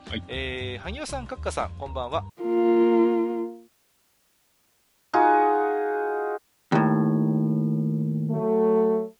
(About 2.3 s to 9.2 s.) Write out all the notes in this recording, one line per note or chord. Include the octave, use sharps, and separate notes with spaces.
A#3 F4
D#4 F4 F#4 G#4
D#2 A2
F#3 A3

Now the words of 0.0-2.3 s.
はい、えー、萩尾さん、閣下さん、こんばんは。